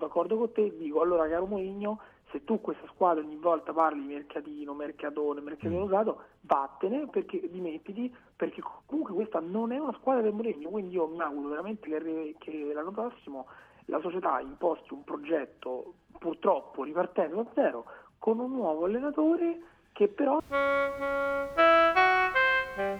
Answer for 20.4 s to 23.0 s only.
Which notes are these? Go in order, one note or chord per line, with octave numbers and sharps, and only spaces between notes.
C#4
C#4
E4
F#4
C5
G3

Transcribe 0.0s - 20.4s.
d'accordo con te, dico allora caro Mourinho, se tu questa squadra ogni volta parli mercatino, mercatone, mercatino usato, vattene, perché dimettiti, perché comunque questa non è una squadra del Mourinho, quindi io mi auguro veramente che l'anno prossimo la società imposti un progetto purtroppo ripartendo da zero con un nuovo allenatore che però